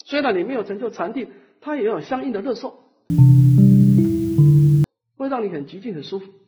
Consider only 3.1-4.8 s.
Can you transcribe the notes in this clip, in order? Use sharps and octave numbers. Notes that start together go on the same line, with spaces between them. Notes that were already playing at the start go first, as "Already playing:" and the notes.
Already playing: E3 D4
C3
G3
E4
D3